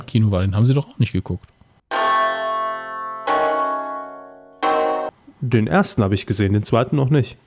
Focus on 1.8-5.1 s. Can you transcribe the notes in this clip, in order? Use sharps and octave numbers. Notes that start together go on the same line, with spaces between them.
C3 F3 A3
D#3 A3 C#4 F#4
D#3 F#3 C4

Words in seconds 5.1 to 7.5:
Den ersten habe ich gesehen, den zweiten noch nicht.